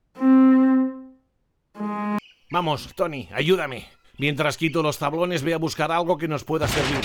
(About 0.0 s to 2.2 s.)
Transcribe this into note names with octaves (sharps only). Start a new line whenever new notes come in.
C4
G#3